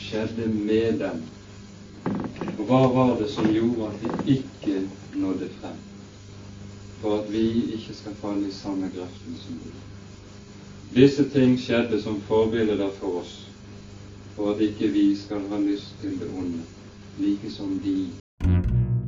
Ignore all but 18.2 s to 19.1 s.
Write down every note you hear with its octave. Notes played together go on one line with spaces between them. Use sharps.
F#1 F2
B1 A#2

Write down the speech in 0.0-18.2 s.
skjedde med dem, og hva var det som gjorde at de ikke nådde frem, for at vi ikke skal falle i samme grøften som de. Disse ting skjedde som forbilder for oss, for at ikke vi skal ha lyst til det onde, like som de